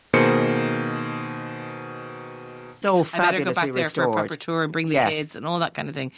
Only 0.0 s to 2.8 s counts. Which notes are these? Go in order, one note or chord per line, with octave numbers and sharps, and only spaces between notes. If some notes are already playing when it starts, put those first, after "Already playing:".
B2 D#3 A#3 G#4 C5 C#7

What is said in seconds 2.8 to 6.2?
So I better go back there for a proper tour and bring the Yes. kids and all that kind of thing.